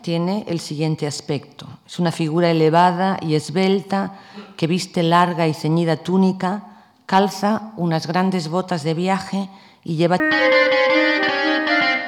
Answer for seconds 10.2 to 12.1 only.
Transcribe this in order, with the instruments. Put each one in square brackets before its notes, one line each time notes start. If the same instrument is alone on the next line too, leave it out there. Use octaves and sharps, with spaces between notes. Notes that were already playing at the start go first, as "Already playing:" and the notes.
Already playing: [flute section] D#4
[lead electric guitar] C#4
[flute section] C5
[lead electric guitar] D4
[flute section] C5
[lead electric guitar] C#4
[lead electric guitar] D4 [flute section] D#4
[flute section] G4
[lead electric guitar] D4
C#4
[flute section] D#4
[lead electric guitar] D4 [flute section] F5
[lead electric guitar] C4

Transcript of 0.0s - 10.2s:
tiene el siguiente aspecto. Es una figura elevada y esbelta que viste larga y ceñida túnica, calza unas grandes botas de viaje y lleva